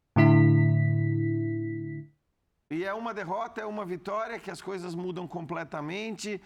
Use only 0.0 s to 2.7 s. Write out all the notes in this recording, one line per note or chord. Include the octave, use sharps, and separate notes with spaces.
A2 D3 E4 B6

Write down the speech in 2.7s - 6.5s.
E é uma derrota, é uma vitória, que as coisas mudam completamente.